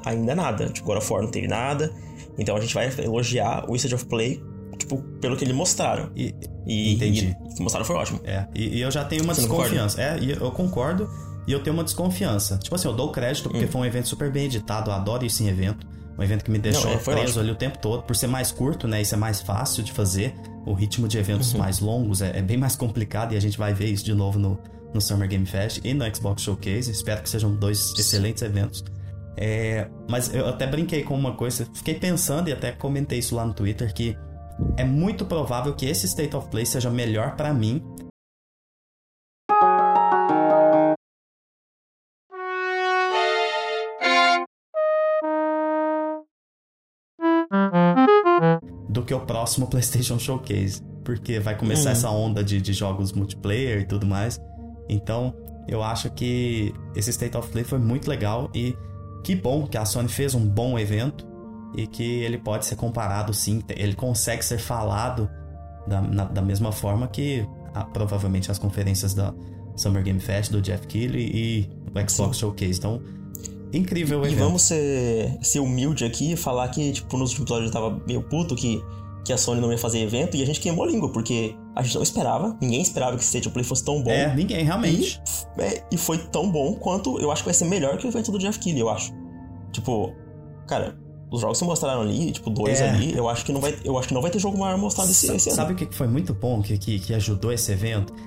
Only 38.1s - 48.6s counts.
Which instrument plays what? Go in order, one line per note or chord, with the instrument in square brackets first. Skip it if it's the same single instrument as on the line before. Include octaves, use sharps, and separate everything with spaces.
[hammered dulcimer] G#4
F#3
E5
A#5
F#4
D#3
D#4
D#3
[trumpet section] F#4
[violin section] A4 D#5 F5
[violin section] C4 F4 C#7 [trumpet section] F5
[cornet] D#5
D#4
[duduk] E4
G3
F3
C4
G#4
F4
E3